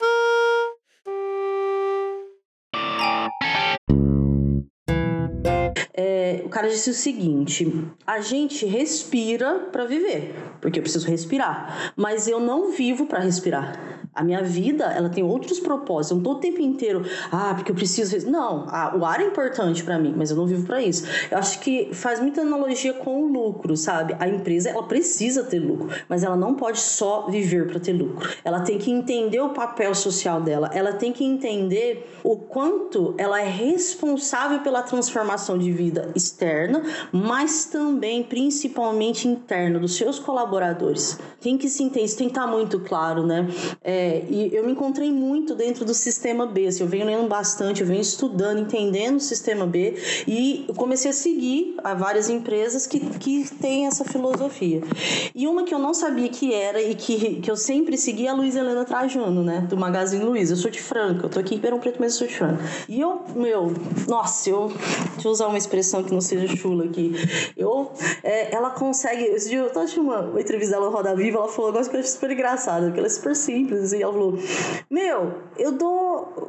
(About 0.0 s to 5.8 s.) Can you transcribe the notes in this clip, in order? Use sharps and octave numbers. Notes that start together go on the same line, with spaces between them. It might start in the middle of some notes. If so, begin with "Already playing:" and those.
A#4
G4
A2 D5
G5 G#5 A#5
C#4 A4
G4
C#2
C#2 D3 E3 G3
B2 F#3
E2 C3
E1 B1 B2
C3 F4 C5